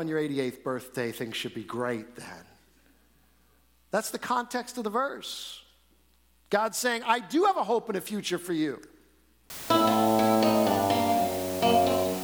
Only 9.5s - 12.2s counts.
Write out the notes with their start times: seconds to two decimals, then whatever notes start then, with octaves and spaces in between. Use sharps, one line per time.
9.70 A2 E4
9.87 F4
10.19 E4
10.42 D#4
10.66 G2 D4
10.90 A#3
11.14 F#2
11.62 F#2 A#3
11.87 C4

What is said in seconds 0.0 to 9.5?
on your 88th birthday. Things should be great then. That's the context of the verse. God's saying, I do have a hope and a future for you.